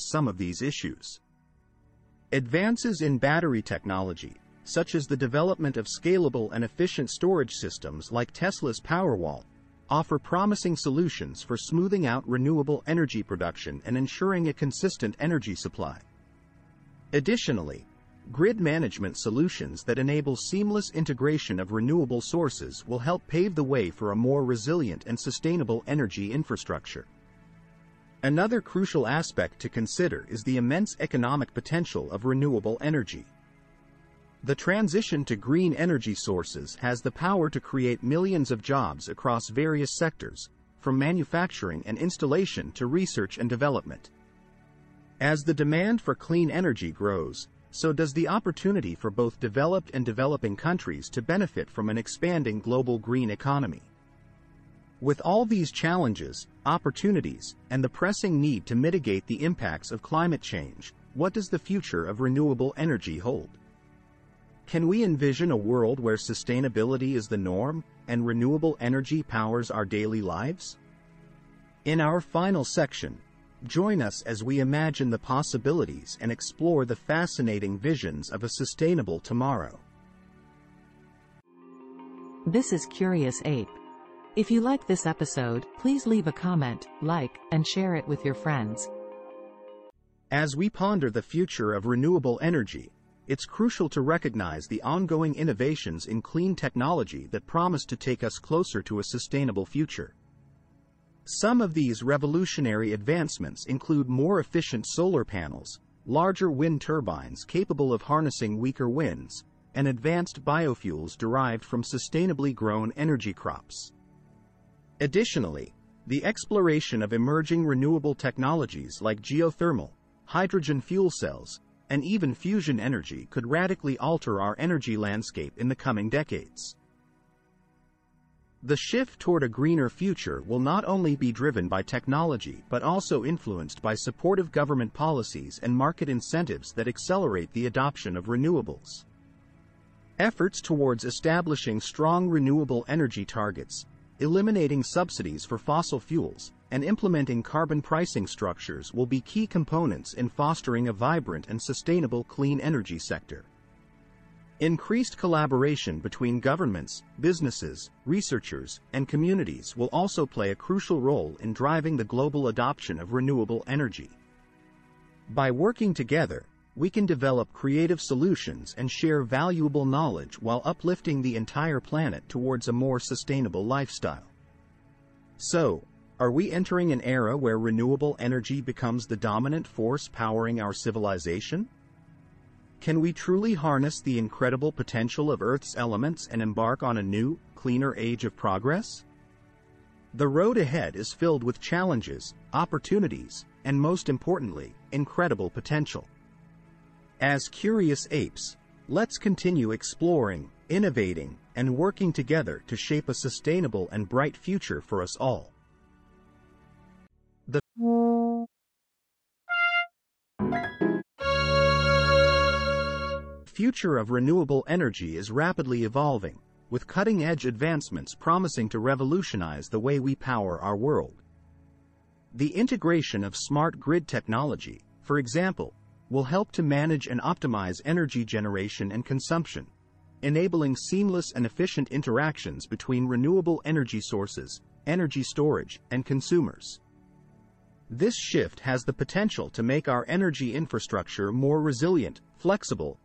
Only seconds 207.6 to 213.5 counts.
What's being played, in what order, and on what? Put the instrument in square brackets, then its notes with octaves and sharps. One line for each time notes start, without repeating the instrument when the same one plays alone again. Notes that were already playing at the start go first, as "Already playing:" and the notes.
[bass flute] A#3
[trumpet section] F5
[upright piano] C#2 B2 D3
F5 G#6 B6
G#6
C3 F3 G#3 D#4 E4 G#4
[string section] D2 C#5 F6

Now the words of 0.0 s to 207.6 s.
some of these issues. Advances in battery technology, such as the development of scalable and efficient storage systems like Tesla's Powerwall, offer promising solutions for smoothing out renewable energy production and ensuring a consistent energy supply. Additionally, Grid management solutions that enable seamless integration of renewable sources will help pave the way for a more resilient and sustainable energy infrastructure. Another crucial aspect to consider is the immense economic potential of renewable energy. The transition to green energy sources has the power to create millions of jobs across various sectors, from manufacturing and installation to research and development. As the demand for clean energy grows, so does the opportunity for both developed and developing countries to benefit from an expanding global green economy. With all these challenges, opportunities, and the pressing need to mitigate the impacts of climate change, what does the future of renewable energy hold? Can we envision a world where sustainability is the norm and renewable energy powers our daily lives? In our final section, Join us as we imagine the possibilities and explore the fascinating visions of a sustainable tomorrow. This is Curious Ape. If you like this episode, please leave a comment, like, and share it with your friends. As we ponder the future of renewable energy, it's crucial to recognize the ongoing innovations in clean technology that promise to take us closer to a sustainable future. Some of these revolutionary advancements include more efficient solar panels, larger wind turbines capable of harnessing weaker winds, and advanced biofuels derived from sustainably grown energy crops. Additionally, the exploration of emerging renewable technologies like geothermal, hydrogen fuel cells, and even fusion energy could radically alter our energy landscape in the coming decades. The shift toward a greener future will not only be driven by technology but also influenced by supportive government policies and market incentives that accelerate the adoption of renewables. Efforts towards establishing strong renewable energy targets, eliminating subsidies for fossil fuels, and implementing carbon pricing structures will be key components in fostering a vibrant and sustainable clean energy sector. Increased collaboration between governments, businesses, researchers, and communities will also play a crucial role in driving the global adoption of renewable energy. By working together, we can develop creative solutions and share valuable knowledge while uplifting the entire planet towards a more sustainable lifestyle. So, are we entering an era where renewable energy becomes the dominant force powering our civilization? Can we truly harness the incredible potential of Earth's elements and embark on a new, cleaner age of progress? The road ahead is filled with challenges, opportunities, and most importantly, incredible potential. As curious apes, let's continue exploring, innovating, and working together to shape a sustainable and bright future for us all. The